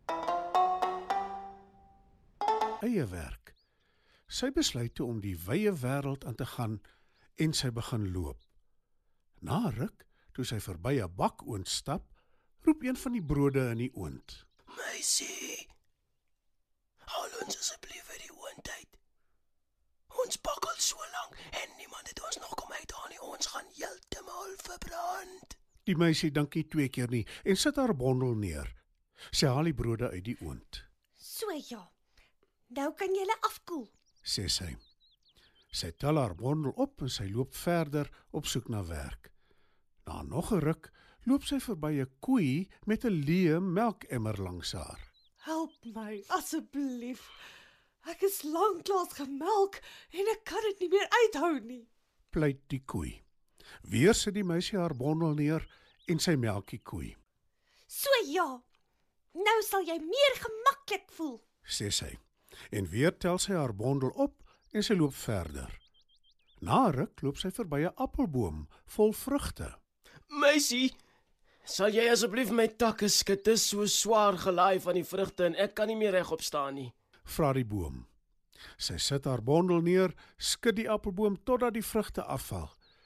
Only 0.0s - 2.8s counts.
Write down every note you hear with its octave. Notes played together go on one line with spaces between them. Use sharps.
E3 E4
E4
F3 F4
F#3 F#4
F#3 F#4
G3 G4
G#4
A3 A4
A3 A4